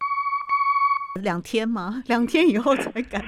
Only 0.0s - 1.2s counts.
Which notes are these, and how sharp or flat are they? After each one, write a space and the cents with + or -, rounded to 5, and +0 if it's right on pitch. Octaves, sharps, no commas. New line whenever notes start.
C#6 +25
C#6 +20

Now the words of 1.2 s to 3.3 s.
两天吗？两天以后才敢？